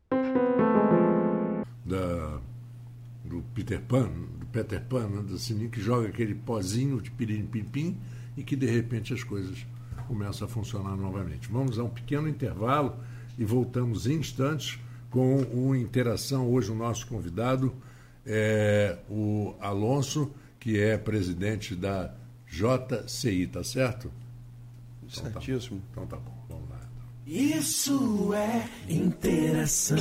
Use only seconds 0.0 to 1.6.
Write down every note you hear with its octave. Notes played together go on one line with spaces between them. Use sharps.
C4
B3
A3
G#3
F3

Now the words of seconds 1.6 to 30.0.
da, do Peter Pan, do Peter Pan, né? do Sininho, que joga aquele pozinho de pirim-pim-pim e que de repente as coisas começam a funcionar novamente. Vamos a um pequeno intervalo e voltamos em instantes com uma interação. Hoje o nosso convidado é o Alonso, que é presidente da JCI, tá certo? Então, tá Certíssimo. Tá então tá bom, vamos lá. Isso é interação.